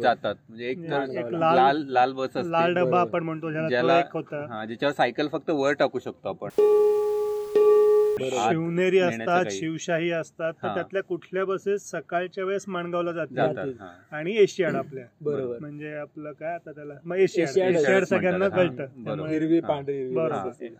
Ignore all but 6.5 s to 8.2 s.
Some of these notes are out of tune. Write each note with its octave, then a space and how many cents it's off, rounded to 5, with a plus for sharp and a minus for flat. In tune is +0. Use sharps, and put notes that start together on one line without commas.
G#4 +20
G#4 +25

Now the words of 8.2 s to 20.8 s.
बरोबर. आत शिवनेरी नेण्याचं असतात काही. शिवशाही असतात तर हा. त्यातल्या कुठल्या बसेस सकाळच्या वेळेस माणगावला जातात. हा. आणि एशियाड आपल्या बरोबर म्हणजे आपलं काय आता त्याला मग एशियाड एशियाड एशियाड म्हणतात, सगळ्यांना हा. कळतं बरोबर. त्यामुळे हिरवी हा. पांढरी हिरवी बरोबर. असते.